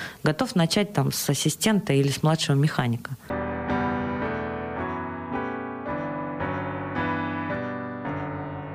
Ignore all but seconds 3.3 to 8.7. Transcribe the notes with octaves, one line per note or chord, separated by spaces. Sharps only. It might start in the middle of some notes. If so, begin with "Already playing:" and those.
Already playing: E1 E2 B2 G3 D4
F#1 E2 B2 G3 B3
E2 B2 A3 D4
F#2 E3 B3 F#4 C#5
B2 A3 C#4 G4 B4
G1 G2 E3 B3 D4
G1 G2 F#3 C#4
G2 E3 B3
B2 G3 D4
G1 F#2 D3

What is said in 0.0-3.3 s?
Готов начать там с ассистента или с младшего механика.